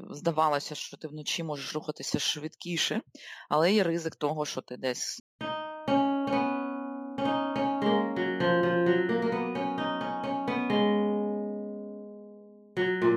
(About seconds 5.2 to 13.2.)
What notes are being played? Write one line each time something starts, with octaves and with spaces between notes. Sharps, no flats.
D#4
C#4
C#4
B3
C#4
D#4
C#4
G#3 A#3
F#3
F3
F3
F#3
A#3
A#3
B3
C#4
D#4
C#4
C#4
B3
G#3
F#3
A#2